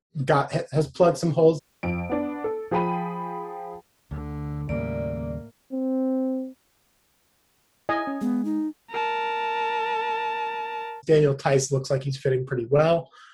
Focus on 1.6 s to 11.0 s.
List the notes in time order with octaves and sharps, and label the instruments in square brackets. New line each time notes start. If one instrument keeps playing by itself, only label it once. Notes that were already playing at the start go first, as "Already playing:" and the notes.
[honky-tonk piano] F2 D7
B3 D4
A4
F3 G#4 G5 B5 D#7
[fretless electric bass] D2 [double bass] D3
[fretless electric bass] D#2 C#3 G3 [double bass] A2 A#3 [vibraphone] D5
[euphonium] C4
[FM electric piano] E4 [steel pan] D#5 G#5
[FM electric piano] C#4
[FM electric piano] G#3 [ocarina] B3
[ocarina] D#4
[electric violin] A#4 A5